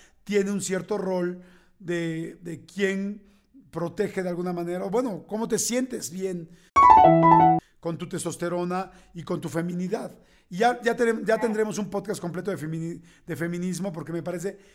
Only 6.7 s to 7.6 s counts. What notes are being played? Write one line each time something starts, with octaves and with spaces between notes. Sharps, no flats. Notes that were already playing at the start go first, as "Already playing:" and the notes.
C#6
B5
A5
F#5
E3 E5
B5
A5
F#5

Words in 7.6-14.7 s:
con tu testosterona y con tu feminidad. Y ya, ya, ya tendremos un podcast completo de, de feminismo porque me parece